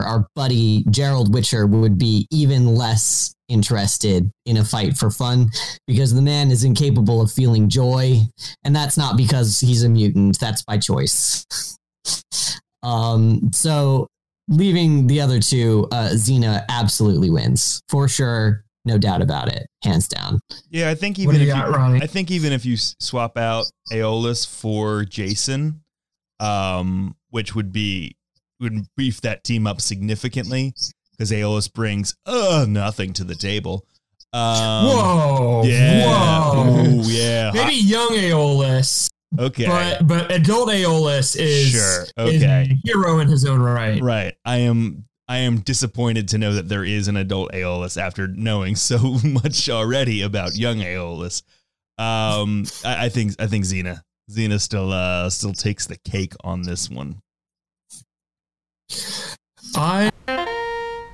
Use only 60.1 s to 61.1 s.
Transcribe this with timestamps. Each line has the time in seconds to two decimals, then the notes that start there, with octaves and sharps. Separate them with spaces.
60.28 C4
60.37 F4
60.46 A#4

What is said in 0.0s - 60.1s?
our buddy Gerald Witcher, would be even less interested in a fight for fun because the man is incapable of feeling joy, and that's not because he's a mutant. That's by choice. um. So leaving the other two, uh, Xena absolutely wins for sure. No doubt about it, hands down. Yeah, I think even do if you got, Ronnie? I think even if you swap out Iolaus for Jason, um, which would be would beef that team up significantly because Iolaus brings uh nothing to the table. Um, Whoa! Yeah. Whoa! Ooh, yeah. Maybe young Iolaus, Okay. but but adult Iolaus is Sure. is Okay. a hero in his own right. Right. I am I am disappointed to know that there is an adult Iolaus after knowing so much already about young Iolaus. Um I, I think I think Xena. Xena still uh still takes the cake on this one. I,